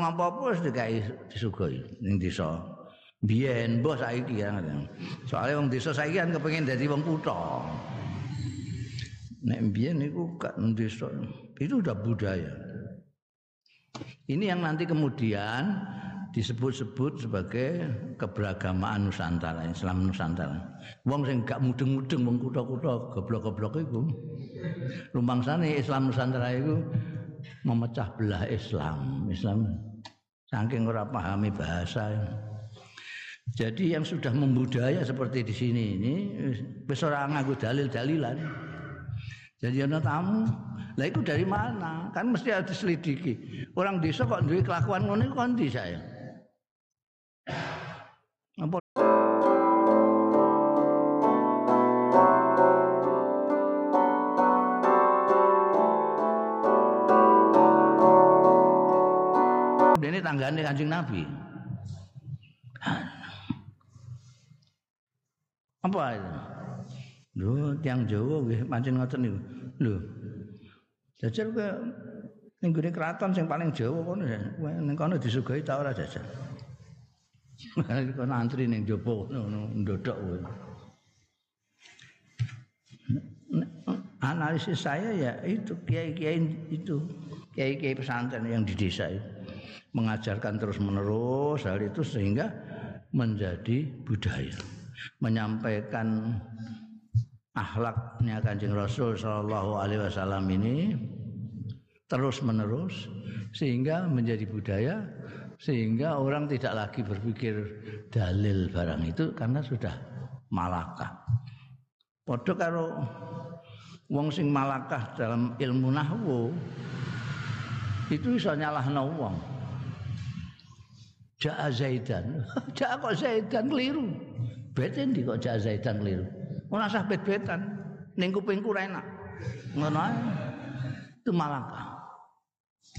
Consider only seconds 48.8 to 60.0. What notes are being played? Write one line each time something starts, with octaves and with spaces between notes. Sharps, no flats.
A2 G3 C4
A2 G3 C4
A2 G3 C4
D3 G3 C4
D3 G3 C4
B2 A3 E4 A4
B2 A3 E4 A4
C3 F#3 C4 F#4
C3 F#3 C4 F#4
G3 D4 A4
G3 D4 A4
F#3 B3 F#4 A4
F#3 B3 F#4 A4
G3 C4 F#4 A4
G3 C4 F#4 A4
E3 A3 E4 A4
E3 A3 E4 A4
A2 G3 B3 F#4
A2 G3 B3 F#4
D3 F#3 A3
D3 F#3 A3
F#3 B3 F#4
F#3 B3 F#4
F#3 B3 D4 A4
F#3 B3 D4 A4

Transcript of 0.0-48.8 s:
apa-apa wis dikai disugoi ning desa. Biyen mbah saiki ya. Soale wong desa saiki kan kepengin dadi wong kutha. Nek biyen niku gak desa. Itu udah budaya. Ini yang nanti kemudian disebut-sebut sebagai keberagamaan Nusantara, Islam Nusantara. Wong sing gak mudeng-mudeng wong kutha-kutha goblok-goblok iku. Rumangsane Islam Nusantara iku memecah belah Islam. Islam saking ora pahami bahasa. Jadi yang sudah membudaya seperti di sini ini wis ora dalil-dalilan. Jadi ana tamu, lah itu dari mana? Kan mesti harus diselidiki. Orang desa kok duwe kelakuan ngono iku kon saya. Apa